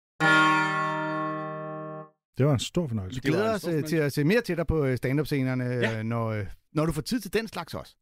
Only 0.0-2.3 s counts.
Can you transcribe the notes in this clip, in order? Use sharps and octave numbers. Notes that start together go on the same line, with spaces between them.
D#3 G3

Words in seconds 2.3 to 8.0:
Det var en stor fornøjelse. Vi glæder os øh, til at se mere til dig på øh, stand-up-scenerne, Ja. ja. når, øh, når du får tid til den slags også.